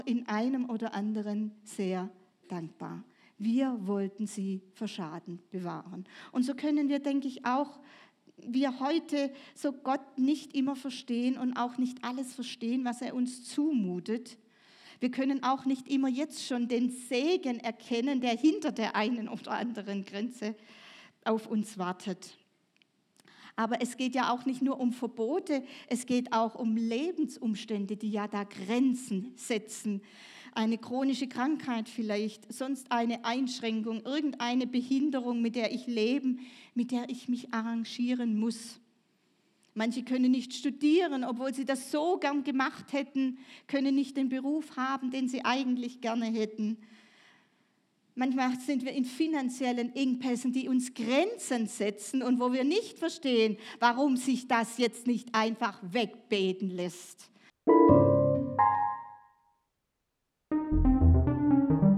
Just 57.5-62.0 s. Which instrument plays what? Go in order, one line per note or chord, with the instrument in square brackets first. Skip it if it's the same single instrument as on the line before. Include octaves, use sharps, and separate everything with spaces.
[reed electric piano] D4 E4 F4 A4 A#4 B5
G#2 C#3 B3 C#4 C5 D5
G#5 A#5 C6
[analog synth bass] D#4
F1
C4
E2
C3
D4
C#4
D#3
G3